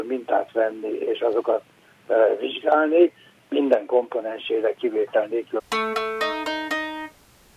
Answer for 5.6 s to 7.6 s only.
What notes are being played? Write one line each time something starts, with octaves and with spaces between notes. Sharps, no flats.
A3
A3
D#4
D#4
D#4